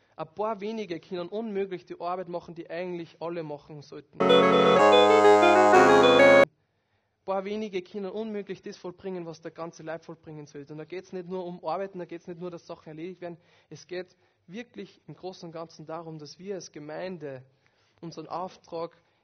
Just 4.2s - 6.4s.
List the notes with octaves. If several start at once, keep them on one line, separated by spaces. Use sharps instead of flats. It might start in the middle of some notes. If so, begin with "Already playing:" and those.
Already playing: F#2 C#3 F#3 A3
B4
C#5
B4
B4
G#2 G#3 C#5
B4
A4
G#4
F4
F#4
F2 C#3 G#3 F#4
G#4
B4
C#5